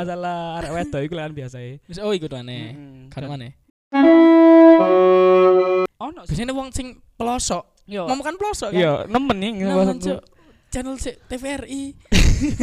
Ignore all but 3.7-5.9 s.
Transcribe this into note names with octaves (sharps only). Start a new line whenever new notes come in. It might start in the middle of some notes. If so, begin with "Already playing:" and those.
C#4
E4
F#3
F#3